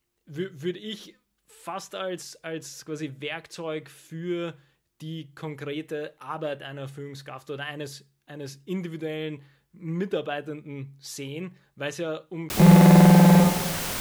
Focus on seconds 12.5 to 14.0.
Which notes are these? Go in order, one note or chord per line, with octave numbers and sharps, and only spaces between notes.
E3 F#3